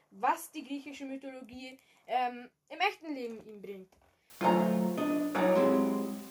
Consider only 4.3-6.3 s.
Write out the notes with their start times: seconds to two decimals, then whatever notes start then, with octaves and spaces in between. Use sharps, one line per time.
4.41 F#3 A3 F4 C5 A#5
4.97 D4 D#5
5.35 F#3 D#4 E4 C#5 D5
5.55 G#3 C4 G4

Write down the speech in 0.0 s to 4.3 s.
was die griechische Mythologie ähm, im echten Leben ihm bringt.